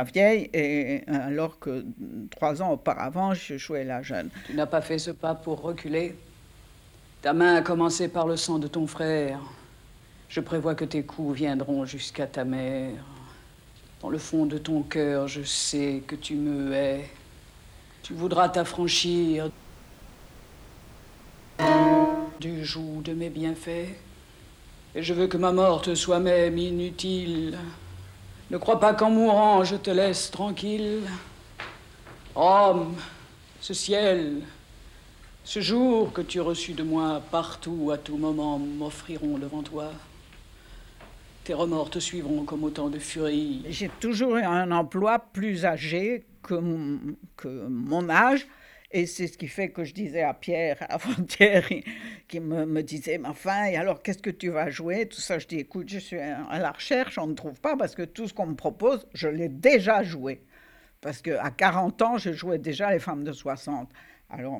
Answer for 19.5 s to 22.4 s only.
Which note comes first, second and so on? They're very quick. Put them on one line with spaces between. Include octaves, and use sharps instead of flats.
E3 D#3 E4 D#4